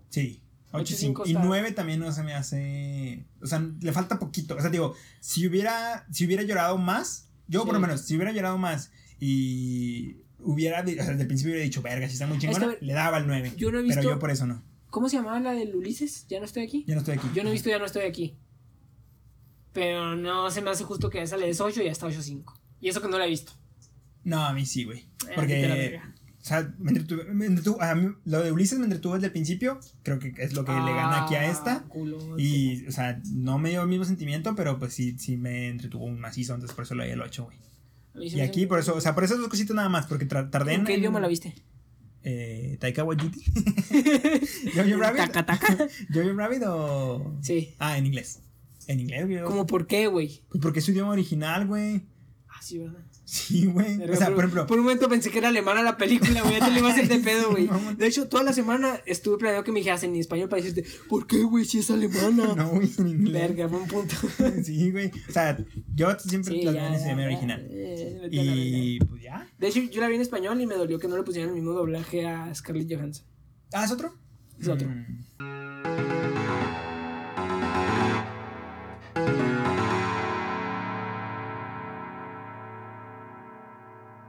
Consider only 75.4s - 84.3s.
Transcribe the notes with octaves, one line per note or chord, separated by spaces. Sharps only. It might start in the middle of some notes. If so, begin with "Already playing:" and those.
Already playing: C#3
E3
C#3
E3
C#3
A2
F#2
E2
F#2
F#2
E2
F#2
A2
F#2
A2
E3
C#3
B2
F#2
A2
F#2